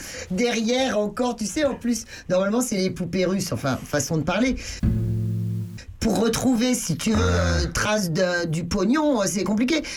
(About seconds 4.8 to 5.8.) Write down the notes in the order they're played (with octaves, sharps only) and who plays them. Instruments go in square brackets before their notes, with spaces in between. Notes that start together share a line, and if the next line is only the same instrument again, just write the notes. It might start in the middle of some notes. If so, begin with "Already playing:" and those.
[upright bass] A2 F3